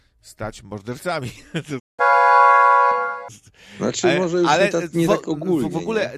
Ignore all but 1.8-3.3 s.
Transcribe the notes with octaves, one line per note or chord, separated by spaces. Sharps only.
B4 C#5 F5 G#5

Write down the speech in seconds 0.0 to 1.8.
stać mordercami.